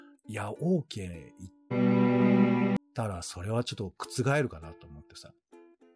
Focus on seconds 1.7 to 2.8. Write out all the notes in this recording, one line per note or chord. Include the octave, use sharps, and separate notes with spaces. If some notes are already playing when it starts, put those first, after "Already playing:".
Already playing: B2 G3
G#3